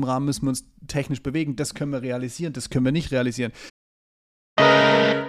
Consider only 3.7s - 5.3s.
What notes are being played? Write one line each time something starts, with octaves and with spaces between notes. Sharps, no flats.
C#3 G#3 A3 A#4 B4 D#5